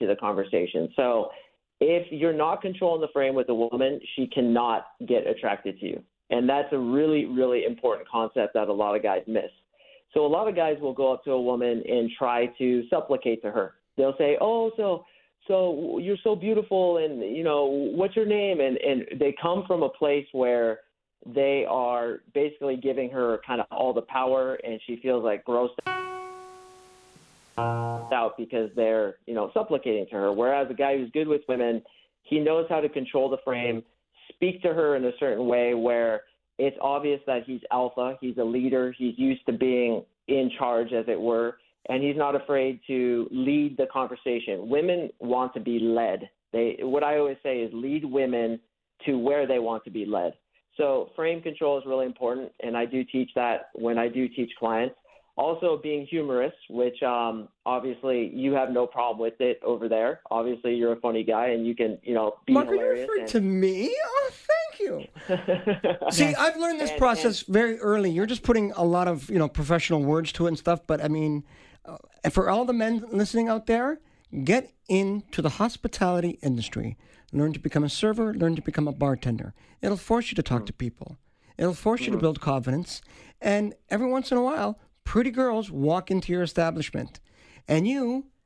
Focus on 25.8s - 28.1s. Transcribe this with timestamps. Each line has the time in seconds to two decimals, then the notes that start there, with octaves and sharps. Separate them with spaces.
25.87 F#4
27.58 A#2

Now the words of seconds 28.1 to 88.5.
out because they're you know supplicating to her. Whereas a guy who's good with women, he knows how to control the frame, speak to her in a certain way where it's obvious that he's alpha, he's a leader, he's used to being in charge, as it were, and he's not afraid to lead the conversation. Women want to be led. They, what I always say is lead women to where they want to be led. So frame control is really important, and I do teach that when I do teach clients. Also, being humorous, which um, obviously you have no problem with it over there. Obviously, you're a funny guy, and you can, you know, be Mark, are you hilarious. referring and- to me? Oh, thank you. See, I've learned this And- process very early. You're just putting a lot of you know professional words to it and stuff. But I mean, uh, and for all the men listening out there, get into the hospitality industry. Learn to become a server. Learn to become a bartender. It'll force you to talk to people. It'll force you to build confidence. And every once in a while, pretty girls walk into your establishment, and you